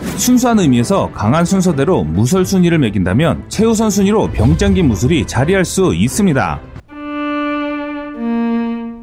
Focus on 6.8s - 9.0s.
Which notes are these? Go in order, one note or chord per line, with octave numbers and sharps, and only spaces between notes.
D4
A#3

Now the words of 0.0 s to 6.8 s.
순수한 의미에서 강한 순서대로 무술 순위를 매긴다면 최우선 순위로 병장기 무술이 자리할 수 있습니다.